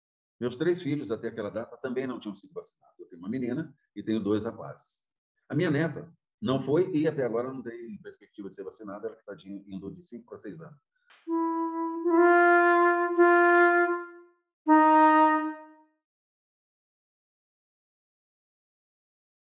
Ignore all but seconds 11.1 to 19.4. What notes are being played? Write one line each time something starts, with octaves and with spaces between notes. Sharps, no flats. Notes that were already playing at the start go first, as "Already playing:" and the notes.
E4
F4
E4
F4
F4
D#4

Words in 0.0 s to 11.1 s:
Meus três filhos, até aquela data, também não tinham sido vacinados. Eu tenho uma menina e tenho dois rapazes. A minha neta não foi e até agora não tem perspectiva de ser vacinada, ela está indo de 5 para 6 anos.